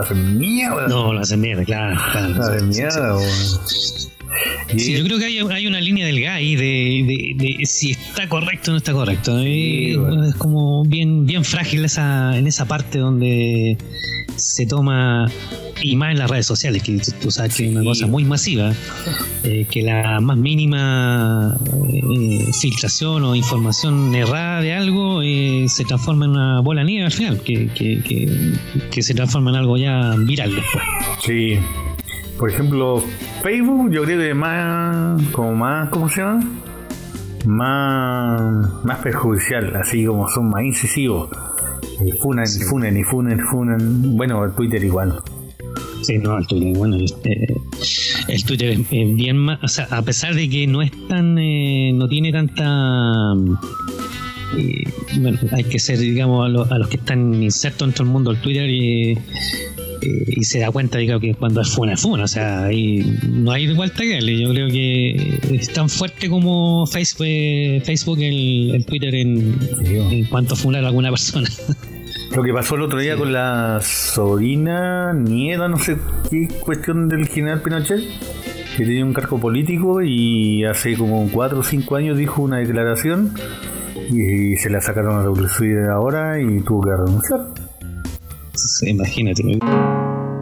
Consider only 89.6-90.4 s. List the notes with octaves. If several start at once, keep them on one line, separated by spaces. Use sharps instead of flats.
A#2
C#3
G#2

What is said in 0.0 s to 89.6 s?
hacen mierda. No, lo hacen mierda, claro. claro. Lo hacen Sí, mierda. o- Y Sí, yo creo que hay, hay una línea delgada ahí de, de, de si está correcto no está correcto. Bueno. Es como bien, bien frágil esa, en esa parte donde se toma, y más en las redes sociales, que tú sabes que es una cosa muy masiva, eh, que la más mínima eh, filtración o información errada de algo eh, se transforma en una bola nieve al final, que, que, que, que se transforma en algo ya viral después. Sí. Por ejemplo, Facebook, yo creo que es más, como más, ¿cómo se llama? Más, más perjudicial, así como son más incisivos. Eh, Funan, funan y funan, funan. Bueno, Twitter igual. Sí, no, el Twitter, bueno, este, el Twitter es, bien más, o sea, a pesar de que no es tan, eh, no tiene tanta, eh, bueno, hay que ser, digamos, a, lo- a los que están insertos dentro del mundo del Twitter y, eh, y se da cuenta, digamos, que cuando es funa, es funa, o sea, ahí no hay de vuelta que darle, yo creo que es tan fuerte como Facebook, eh, Facebook el, el Twitter en, en cuanto a funar a alguna persona. Lo que pasó el otro día con la sobrina, nieta, no sé qué cuestión del general Pinochet, que tenía un cargo político y hace como 4 o 5 años dijo una declaración y se la sacaron a reducir ahora y tuvo que renunciar. Imagínate,